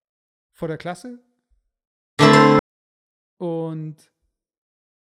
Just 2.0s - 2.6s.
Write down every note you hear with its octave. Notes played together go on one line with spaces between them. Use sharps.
D3 A3 C4 E4 E5
C5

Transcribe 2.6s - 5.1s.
und